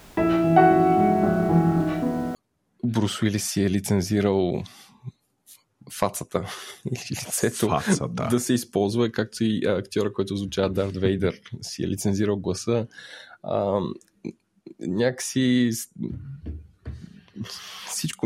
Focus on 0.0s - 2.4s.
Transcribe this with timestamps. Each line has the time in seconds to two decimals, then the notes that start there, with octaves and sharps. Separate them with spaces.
0.17 A#1 E4 E5
0.44 E3
0.56 F#4 F#5
0.70 A#1
0.97 G#2
1.23 A#1
1.49 E3
1.76 D#4
2.02 B3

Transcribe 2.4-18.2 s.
Брус Уили си е лицензирал фацата или лицето Фаца, да. да се използва, както и актьора, който звучава Дарт Вейдър, си е лицензирал гласа. А, някакси всичко